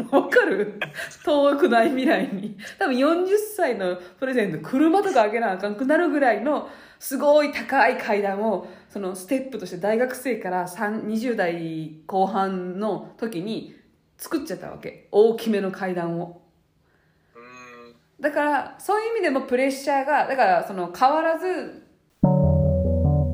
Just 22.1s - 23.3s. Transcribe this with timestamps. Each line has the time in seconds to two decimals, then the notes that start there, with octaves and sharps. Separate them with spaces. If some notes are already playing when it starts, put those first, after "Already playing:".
22.23 D3 F#3
22.43 E2
22.63 E2
22.84 E2
23.04 D3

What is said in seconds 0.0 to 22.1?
わかる？遠くない未来に。多分40 歳のプレゼント車とかあげなあかんくなるぐらいの すごい高い階段をそのステップとして大学生から20代後半の時に 作っちゃったわけ。大きめの階段を。だからそういう意味でもプレッシャーがだからその変わらず